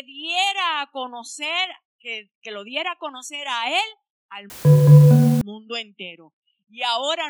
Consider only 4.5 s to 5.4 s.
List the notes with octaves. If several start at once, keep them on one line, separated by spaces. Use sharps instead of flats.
D3
D3
A#3